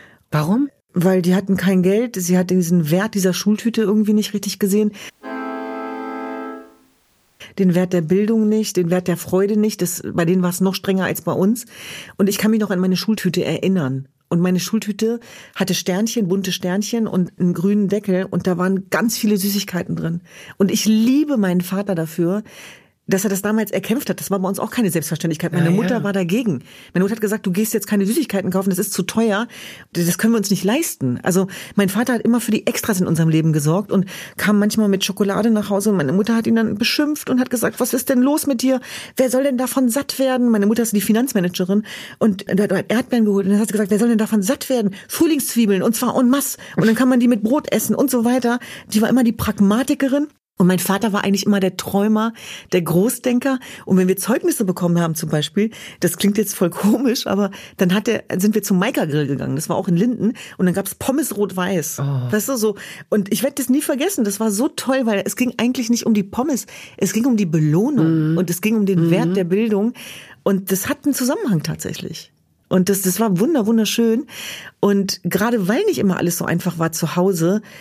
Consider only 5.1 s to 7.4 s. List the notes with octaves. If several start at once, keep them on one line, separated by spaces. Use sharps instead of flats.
A3 C4 C#4 E4 G#4 A4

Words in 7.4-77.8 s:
den Wert der Bildung nicht, den Wert der Freude nicht. Das, bei denen war es noch strenger als bei uns. Und ich kann mich noch an meine Schultüte erinnern. Und meine Schultüte hatte Sternchen, bunte Sternchen und einen grünen Deckel und da waren ganz viele Süßigkeiten drin. Und ich liebe meinen Vater dafür, dass er das damals erkämpft hat. Das war bei uns auch keine Selbstverständlichkeit. Meine Ja, ja. Mutter war dagegen. Meine Mutter hat gesagt, du gehst jetzt keine Süßigkeiten kaufen, das ist zu teuer. Das können wir uns nicht leisten. Also mein Vater hat immer für die Extras in unserem Leben gesorgt und kam manchmal mit Schokolade nach Hause und meine Mutter hat ihn dann beschimpft und hat gesagt, was ist denn los mit dir? Wer soll denn davon satt werden? Meine Mutter ist die Finanzmanagerin und er hat Erdbeeren geholt und dann hat sie gesagt, wer soll denn davon satt werden? Frühlingszwiebeln und zwar en masse. Und dann kann man die mit Brot essen und so weiter. Die war immer die Pragmatikerin. Und mein Vater war eigentlich immer der Träumer, der Großdenker. Und wenn wir Zeugnisse bekommen haben zum Beispiel, das klingt jetzt voll komisch, aber dann hat er, sind wir zum Maika Grill gegangen. Das war auch in Linden. Und dann gab's Pommes rot-weiß. Weißt du, so. Und ich werde das nie vergessen. Das war so toll, weil es ging eigentlich nicht um die Pommes. Es ging um die Belohnung. Und es ging um den Wert der Bildung. Und das hat einen Zusammenhang tatsächlich. Und das, das war wunder, wunderschön. Und gerade weil nicht immer alles so einfach war zu Hause,